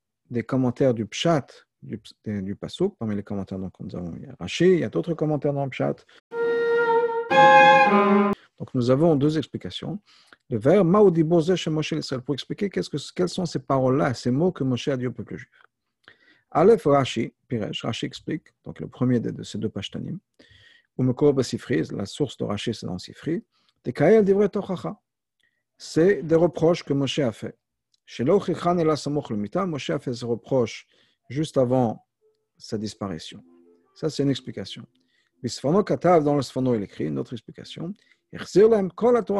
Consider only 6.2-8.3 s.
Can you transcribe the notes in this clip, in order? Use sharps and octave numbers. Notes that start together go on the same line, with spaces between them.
A#4
C5 G#5
G3 G#3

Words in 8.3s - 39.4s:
Donc nous avons deux explications. Le vers Maudi chez Moshe Israël, pour expliquer que, quelles sont ces paroles-là, ces mots que Moshe a dit au peuple juif. Aleph Rashi, Piresh, Rashi explique, donc le premier de, ces deux pashtanim, ou Mekor Sifri, la source de Rashi c'est dans Sifri. C'est des reproches que Moshe a fait. Chez et la Mita, Moshe a fait ces reproches juste avant sa disparition. Ça, c'est une explication. Bisfano Katav, dans le Sfano, il écrit une autre explication.